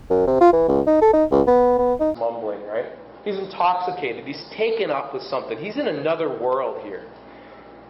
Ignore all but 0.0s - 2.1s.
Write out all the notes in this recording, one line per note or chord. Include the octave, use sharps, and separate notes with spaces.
F#2
C3
F4
E3
C#2
D#4
A4
D#4
C#2
B3
B3
D#4